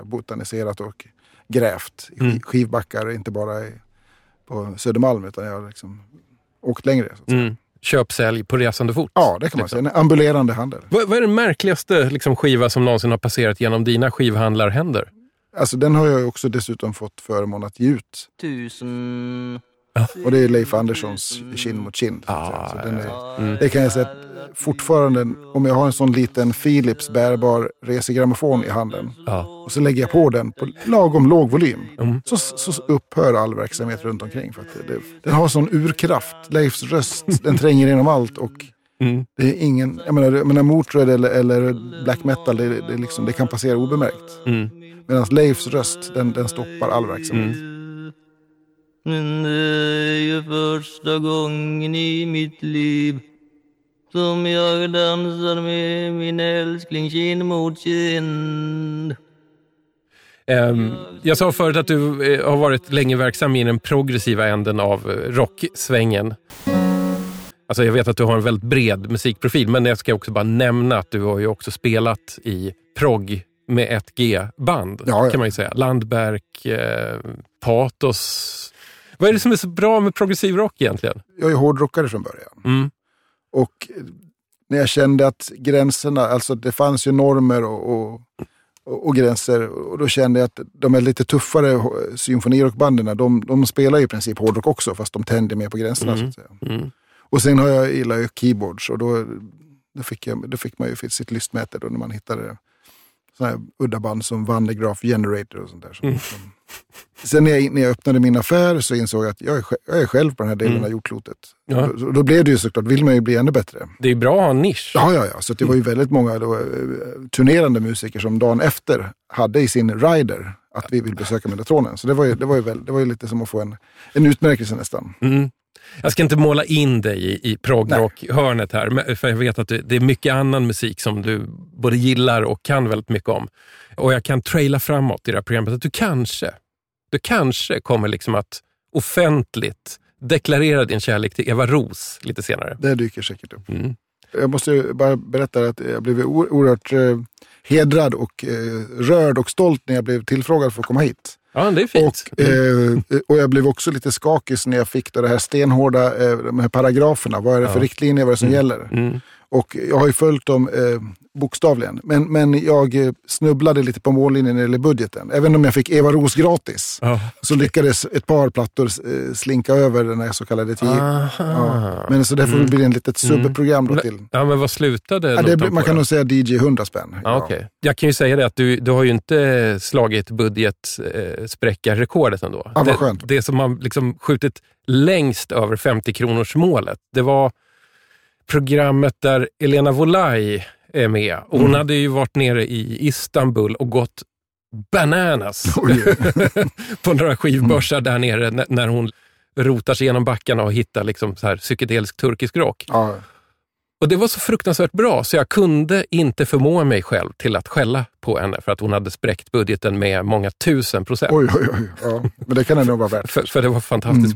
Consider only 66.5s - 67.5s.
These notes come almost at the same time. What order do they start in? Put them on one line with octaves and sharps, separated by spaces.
C#4 C5 F#3 A#4